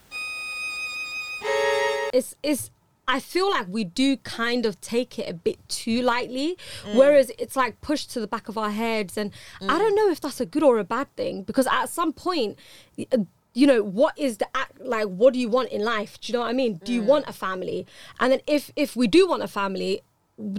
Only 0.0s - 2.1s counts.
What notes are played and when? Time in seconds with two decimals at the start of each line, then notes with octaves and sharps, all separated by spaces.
0.12 D#6
1.43 G#4 A4 C#5 A#5